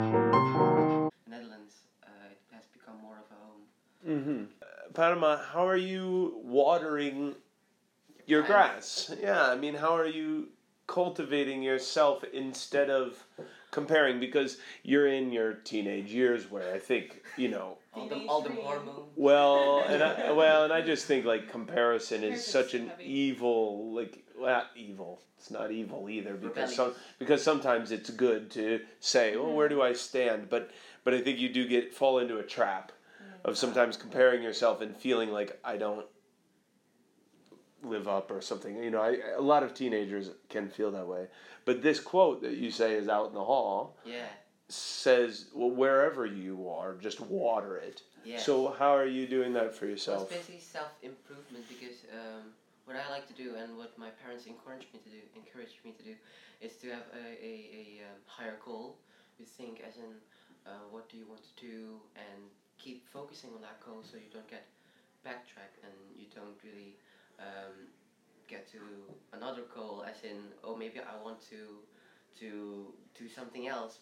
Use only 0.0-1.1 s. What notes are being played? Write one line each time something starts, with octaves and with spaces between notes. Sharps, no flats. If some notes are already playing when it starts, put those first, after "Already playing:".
Already playing: A2
F#3 A#3
C3 C6
D#3 F#3 A#3
D#3